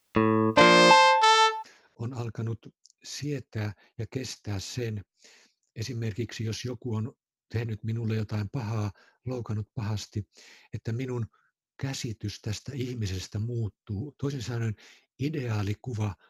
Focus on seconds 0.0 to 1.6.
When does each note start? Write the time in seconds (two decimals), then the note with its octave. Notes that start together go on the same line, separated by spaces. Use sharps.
0.16 A2
0.57 F3 A#3 D4 C5
0.91 A5
1.22 A4